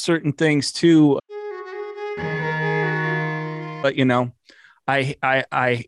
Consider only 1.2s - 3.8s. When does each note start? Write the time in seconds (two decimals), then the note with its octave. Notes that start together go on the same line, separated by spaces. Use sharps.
1.29 G#4
1.51 F#4
1.64 F#4
1.73 G#4
1.95 G#4
2.16 D#3 G#4
2.39 B4
2.43 A#4
2.61 G#4
2.83 F#4
3.05 F4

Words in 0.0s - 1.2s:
certain things too